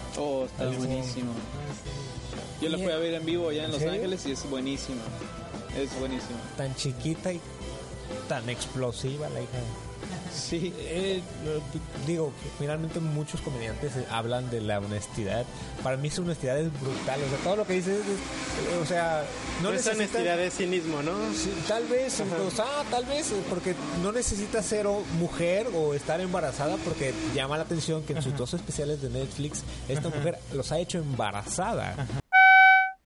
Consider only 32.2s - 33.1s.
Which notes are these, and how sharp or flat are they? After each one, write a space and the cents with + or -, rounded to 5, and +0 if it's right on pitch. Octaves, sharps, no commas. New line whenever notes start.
F#5 +45